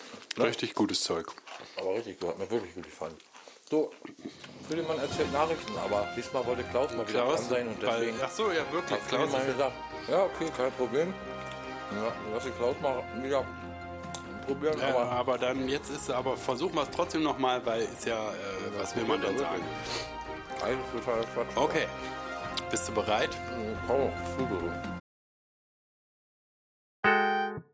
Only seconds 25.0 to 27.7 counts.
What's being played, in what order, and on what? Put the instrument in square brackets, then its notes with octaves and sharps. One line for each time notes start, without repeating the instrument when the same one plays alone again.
[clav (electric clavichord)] G#3 F#4 A4 [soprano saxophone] G5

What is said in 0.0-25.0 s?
Richtig gutes Zeug. Aber richtig gut, hat mir wirklich gut gefallen. So, Friedemann erzählt Nachrichten, aber diesmal wollte Klaus mal wieder dran sein und weil, deswegen ach so, ja wirklich. Klaus ist, gesagt, ja okay, kein Problem. Ja, lass ich Klaus mal wieder probieren, ja, aber aber dann jetzt ist aber versuchen wir es trotzdem noch mal, weil ist ja äh, was will man denn sagen? eigentlich total Quatsch. Okay. Bist du bereit? Oh, Flügel.